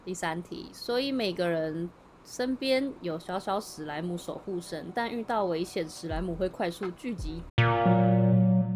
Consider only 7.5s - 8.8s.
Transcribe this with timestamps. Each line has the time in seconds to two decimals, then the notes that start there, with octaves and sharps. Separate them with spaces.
7.58 A#2
7.86 F#3